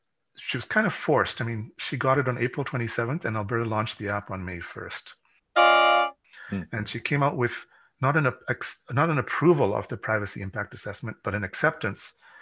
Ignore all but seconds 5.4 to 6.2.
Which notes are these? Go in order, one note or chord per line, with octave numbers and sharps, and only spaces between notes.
C#4 F4 D5 D#5 F5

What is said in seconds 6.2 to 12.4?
Mm. And she came out with not an, not an approval of the privacy impact assessment, but an acceptance